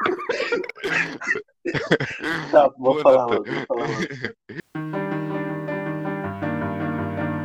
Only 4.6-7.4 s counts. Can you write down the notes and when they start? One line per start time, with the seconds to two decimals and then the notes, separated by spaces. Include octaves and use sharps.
4.75 D#3
4.93 G3 D4
5.11 D#3
5.30 G3 D4
5.49 D#3
5.68 G3 D4
5.86 D#3
6.05 G3 D4
6.24 G2
6.42 D#3 A#3 D4
6.61 G2
6.80 D#3 A#3 D4
6.98 G2
7.17 D#3 A#3 D4